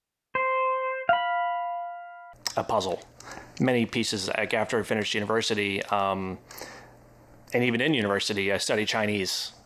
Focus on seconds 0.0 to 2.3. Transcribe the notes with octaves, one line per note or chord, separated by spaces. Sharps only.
C5
F5 B5